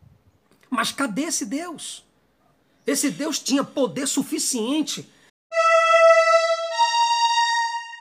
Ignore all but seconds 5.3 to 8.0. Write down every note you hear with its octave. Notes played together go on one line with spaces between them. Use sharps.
E5
A#5